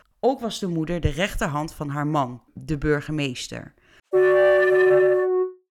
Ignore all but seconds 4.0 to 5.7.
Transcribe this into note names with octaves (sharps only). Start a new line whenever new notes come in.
F#4 D5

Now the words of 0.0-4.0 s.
ook was de moeder de rechterhand van haar man, de burgemeester.